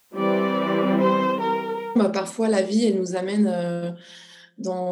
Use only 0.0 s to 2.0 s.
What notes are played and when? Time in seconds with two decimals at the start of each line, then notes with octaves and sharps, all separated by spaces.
0.14 E3 G3 C4 D5
0.99 C5
1.41 A#4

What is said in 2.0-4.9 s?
bah, parfois la vie, elle nous amène euh, dans